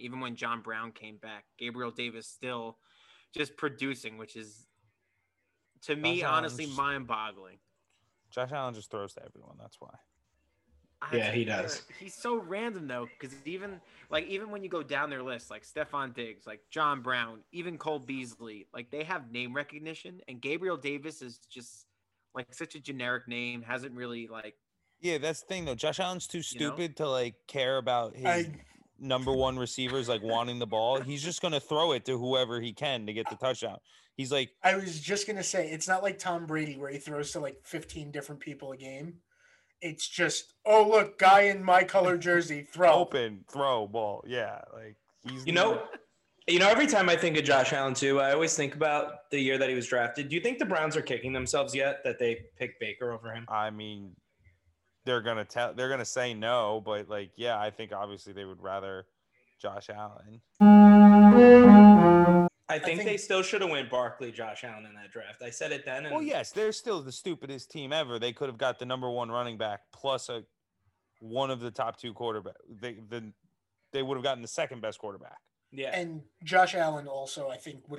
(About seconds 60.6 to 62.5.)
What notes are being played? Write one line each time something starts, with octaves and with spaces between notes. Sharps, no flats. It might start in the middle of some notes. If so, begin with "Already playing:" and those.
Already playing: G#3
B3
G#3
F3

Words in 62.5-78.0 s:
I think, think- they still should have went Barkley, Josh Allen in that draft. I said it then. And Well, yes, they're still the stupidest team ever. They could have got the number one running back plus a one of the top two quarterback. They the they would have gotten the second best quarterback. yeah. And Josh Allen also, I think, would